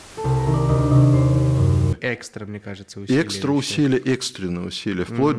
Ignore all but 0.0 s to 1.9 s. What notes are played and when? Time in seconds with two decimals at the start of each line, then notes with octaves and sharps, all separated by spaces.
0.17 A4
0.24 C2 G4
0.39 A#4
0.46 C3 D#3
0.54 D5
0.69 D2 D#5
0.80 D5
0.91 C3 D#3 D#5
1.01 D5
1.13 D#2 C5
1.35 D#3
1.57 F#2